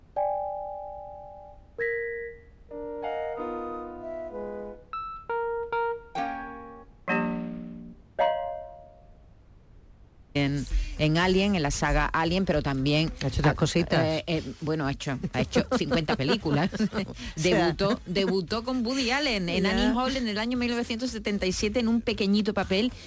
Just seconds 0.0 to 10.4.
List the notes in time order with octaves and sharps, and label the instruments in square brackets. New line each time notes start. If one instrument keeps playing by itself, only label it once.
[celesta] D5 G5 G#5
A#4 G#6 A#6 B6
[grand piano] D4 [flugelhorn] A#4
[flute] D#5 [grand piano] F5 F#5 G#5
[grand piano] B3 D#4 F4 [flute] D#6
[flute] E5
[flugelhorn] G#3 [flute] B4
[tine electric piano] E6
A#4
A#4
[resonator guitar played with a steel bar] A#3 C#4 G4 A#4 C#5 G5
[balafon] F3 G3 A#3 D4 G4
[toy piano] C#5 D#5 F5 F#5 A#5 C6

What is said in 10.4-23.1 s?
en, en Alien, en la saga Alien, pero también Ha hecho otras cositas. eh, eh, bueno, ha hecho, ha hecho 50 películas. debutó, debutó con Woody Allen en Ya. Annie Hall en el año 1977 en un pequeñito papel.